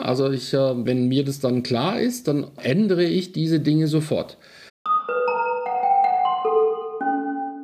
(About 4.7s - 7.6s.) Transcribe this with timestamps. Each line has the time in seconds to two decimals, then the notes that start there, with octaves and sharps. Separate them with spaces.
4.86 D#6
5.09 B4
5.28 A#5
5.66 F#5
5.83 G5
6.04 F#5
6.25 C6
6.45 A4
7.01 C#4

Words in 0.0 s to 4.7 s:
Also ich, äh, wenn mir das dann klar ist, dann ändere ich diese Dinge sofort.